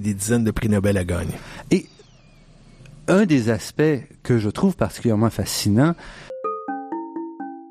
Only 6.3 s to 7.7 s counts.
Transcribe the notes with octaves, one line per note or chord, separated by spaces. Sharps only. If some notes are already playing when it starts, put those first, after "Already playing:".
Already playing: C5
A4
C#4
E4
E4
C#4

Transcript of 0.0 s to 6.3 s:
des dizaines de prix Nobel à gagner. Et un des aspects que je trouve particulièrement fascinant,